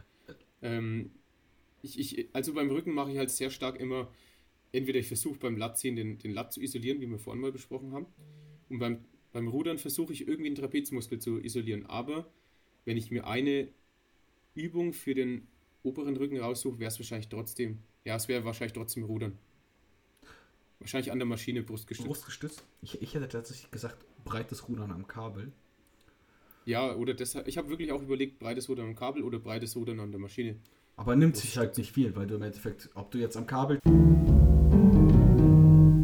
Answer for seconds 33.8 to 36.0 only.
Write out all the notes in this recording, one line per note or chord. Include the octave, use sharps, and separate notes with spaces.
D2 E3
G#1 C#2
F#3 G3 A3
F1 D#3
G#1 B2 F#3
F#1 D#3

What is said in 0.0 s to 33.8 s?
Ähm, ich, ich, also beim Rücken mache ich halt sehr stark immer, entweder ich versuche beim Lattziehen den, den Latt zu isolieren, wie wir vorhin mal besprochen haben. Und beim, beim Rudern versuche ich irgendwie den Trapezmuskel zu isolieren. Aber wenn ich mir eine Übung für den oberen Rücken raussuche, wäre es wahrscheinlich trotzdem, ja, es wäre wahrscheinlich trotzdem Rudern. Wahrscheinlich an der Maschine brustgestützt. Brustgestützt? Ich, ich hätte tatsächlich gesagt, breites Rudern am Kabel. Ja, oder deshalb, ich habe wirklich auch überlegt, breites Rudern am Kabel oder breites Rudern an der Maschine. Aber nimmt sich halt nicht viel, weil du im Endeffekt, ob du jetzt am Kabel